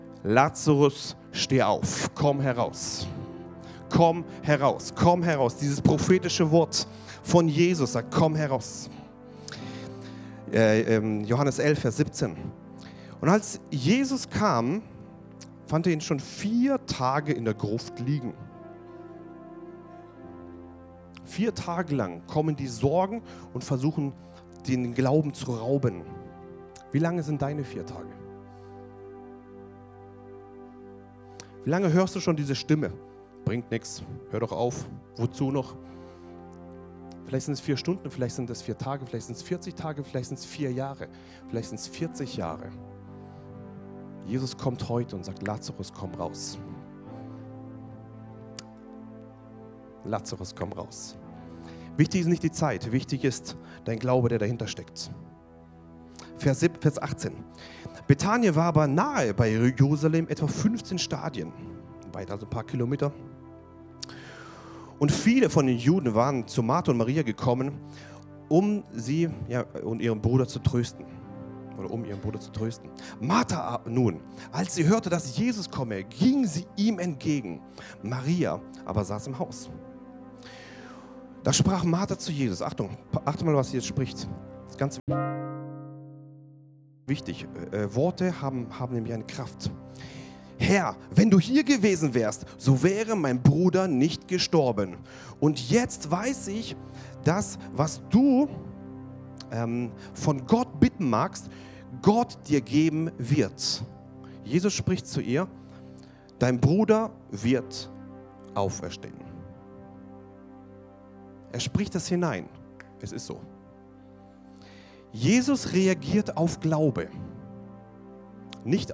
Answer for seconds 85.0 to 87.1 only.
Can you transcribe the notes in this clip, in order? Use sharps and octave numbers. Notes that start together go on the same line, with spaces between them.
C#3 D#4 C5 D#5 F5